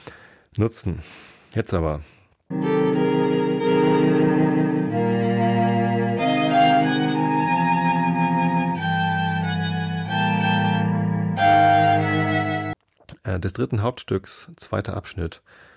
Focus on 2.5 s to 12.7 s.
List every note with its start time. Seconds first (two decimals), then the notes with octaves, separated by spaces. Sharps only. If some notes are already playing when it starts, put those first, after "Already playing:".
Already playing: C3 D#3 F#3
2.63 G4 A4
2.95 G#4 A#4
3.60 C3 D#3 F#3 A3 G#4 A#4
4.90 A#2 G3 A#3
6.18 C3 D#3 G#3 D#5 F5
6.51 F5 G5
6.83 F#5 G#5
7.16 G#5 A#5
7.48 E2 C3 F3
8.13 G#5 A#5
8.77 G2 E3 A3 G5 A5
9.42 F#5 G#5
10.07 A2 E3 G3 A#3 G5 A5
10.39 G5 A5
11.36 G#2 D#3 G#3 F5 G5
12.01 E5 F#5